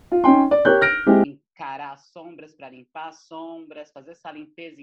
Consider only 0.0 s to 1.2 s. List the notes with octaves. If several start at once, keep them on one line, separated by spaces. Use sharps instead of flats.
F4
C#4 D#4 G5 C6
D5
G4 A#4 C#5 F#6 G6
F6 A#6 D7
G#3 C4 E4 G4